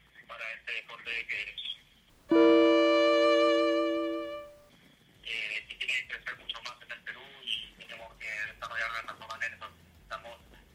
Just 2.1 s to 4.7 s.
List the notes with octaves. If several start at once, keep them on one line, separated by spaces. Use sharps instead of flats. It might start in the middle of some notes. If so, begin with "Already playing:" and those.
E4 A#4 D5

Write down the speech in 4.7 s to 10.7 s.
eh, que tiene que crecer mucho más en el Perú y tenemos que desarrollarlo de la mejor manera. Entonces, estamos,